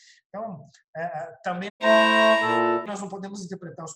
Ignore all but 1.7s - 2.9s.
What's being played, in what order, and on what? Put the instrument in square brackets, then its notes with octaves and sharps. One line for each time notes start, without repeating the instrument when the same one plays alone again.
[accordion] A3 [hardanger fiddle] E4 A#5 [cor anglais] C5
[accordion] A#2 [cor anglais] A4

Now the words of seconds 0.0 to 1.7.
Então, é, é, também